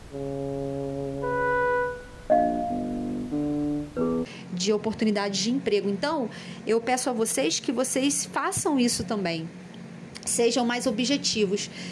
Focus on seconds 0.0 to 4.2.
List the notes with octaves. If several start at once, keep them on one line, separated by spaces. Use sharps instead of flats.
C#3
B4
A#1 D#5 F5
G1
D3
E2 G#4 B4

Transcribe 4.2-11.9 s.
de oportunidades de emprego. Então, eu peço a vocês que vocês façam isso também. Sejam mais objetivos.